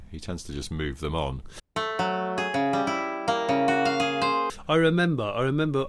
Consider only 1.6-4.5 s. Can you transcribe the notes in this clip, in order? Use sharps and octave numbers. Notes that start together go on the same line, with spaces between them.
A3
F#3
G#4
C#3
G3
E4
A#3
C#3
F#4
F5
G#4
C5